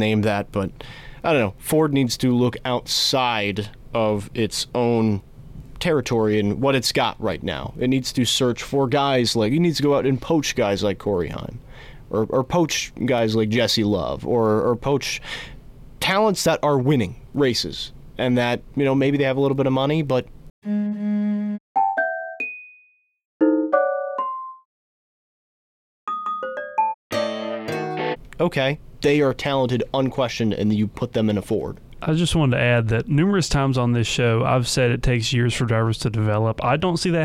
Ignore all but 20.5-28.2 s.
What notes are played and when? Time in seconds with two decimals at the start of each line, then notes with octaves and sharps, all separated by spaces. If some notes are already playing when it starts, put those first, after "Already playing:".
20.64 G#3
20.95 G#3
21.76 G5 A5
21.97 E5 F#5 G6
22.40 D#7
23.41 D#4 E4 A4 C5
23.73 C#5 D5 F#5 D6 F#6
24.18 C6
26.08 D#6
26.26 D#6
26.43 C5
26.57 D5
26.78 A5
27.12 A2 D5 D#5
27.68 D#3 F#4
27.99 B3 A4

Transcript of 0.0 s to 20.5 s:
named that. But I don't know. Ford needs to look outside of its own territory and what it's got right now. It needs to search for guys like it needs to go out and poach guys like Corey Heim, or, or poach guys like Jesse Love, or or poach talents that are winning races and that you know maybe they have a little bit of money, but